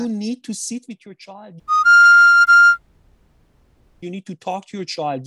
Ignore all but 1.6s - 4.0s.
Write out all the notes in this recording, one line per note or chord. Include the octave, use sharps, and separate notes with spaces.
D#6
F6
F6